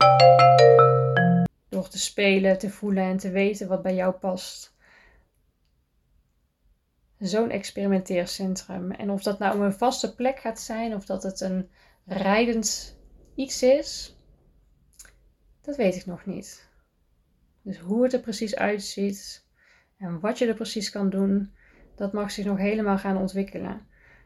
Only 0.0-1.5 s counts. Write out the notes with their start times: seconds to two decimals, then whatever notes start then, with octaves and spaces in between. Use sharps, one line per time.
0.01 C3 D5 G5
0.20 C5 F5
0.39 C3 C5 F5
0.59 A#4 D5
0.79 C3
1.17 F3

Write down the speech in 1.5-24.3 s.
door te spelen, te voelen en te weten wat bij jou past. Zo'n experimenteercentrum. En of dat nou een vaste plek gaat zijn of dat het een rijdend iets is, dat weet ik nog niet. Dus hoe het er precies uitziet en wat je er precies kan doen, dat mag zich nog helemaal gaan ontwikkelen.